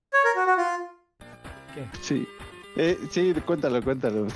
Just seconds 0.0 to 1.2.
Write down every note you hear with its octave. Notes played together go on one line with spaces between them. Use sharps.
C#5
A#4
F#4
F#4
F4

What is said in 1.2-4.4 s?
¿Qué? sí. Eh, sí, cuéntalo, cuéntalo.